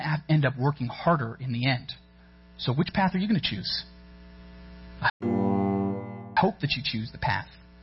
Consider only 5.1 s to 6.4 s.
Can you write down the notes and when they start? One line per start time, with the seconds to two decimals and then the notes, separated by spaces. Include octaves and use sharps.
5.22 G2 A#2